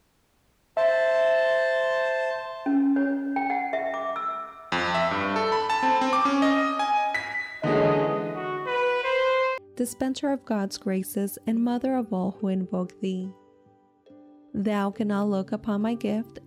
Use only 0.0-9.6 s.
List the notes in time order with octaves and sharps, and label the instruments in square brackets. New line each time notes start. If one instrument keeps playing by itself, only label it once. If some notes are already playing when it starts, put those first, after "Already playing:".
[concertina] C5 A5 [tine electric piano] E5
[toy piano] C#4
C#5
G5
F#5
E5
D6
E6
[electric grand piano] F2
E5
G2
A4
B5
A5
C4
C4
D6
C#4
D#5
G#5
[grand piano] B6
[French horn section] F#2 D#5 [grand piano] D3 E3 G#3
[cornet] F#4
B4
C5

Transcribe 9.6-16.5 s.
dispenser of God's graces and mother of all who invoke thee. Thou cannot look upon my gift